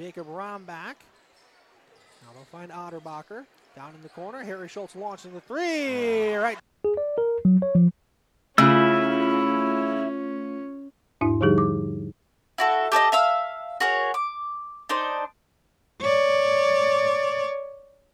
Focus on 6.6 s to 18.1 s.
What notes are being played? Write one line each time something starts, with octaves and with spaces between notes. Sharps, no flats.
G#4
D5
A#4
F#3
C#5
F3
C#3 A3 C#4 E4 F4 E6
E2 G#2 D4 E4
D3 F3 G3 D#4 G4 G#4
D6
E4 F#4 A4
G4 A4 C#5 D#5
E5 F5 E6
F#4 G#4 A#4 C#5
D6
D4 D#4 C5
C#5 D5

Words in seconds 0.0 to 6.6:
Jacob Rombach. Now they'll find Otterbacher. Down in the corner, Harry Schultz launching the three. Right